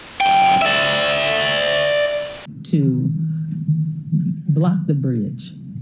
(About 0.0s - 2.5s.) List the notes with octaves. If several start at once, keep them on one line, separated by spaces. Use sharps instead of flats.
F#2 G5
D5 E5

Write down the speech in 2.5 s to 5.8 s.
to block the bridge